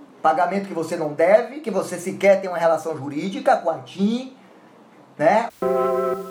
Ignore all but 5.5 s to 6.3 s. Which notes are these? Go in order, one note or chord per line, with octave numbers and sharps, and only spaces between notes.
F#3 G4 C5 E5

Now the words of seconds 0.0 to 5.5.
pagamento que você não deve, que você sequer tem uma relação jurídica com a TIM, né?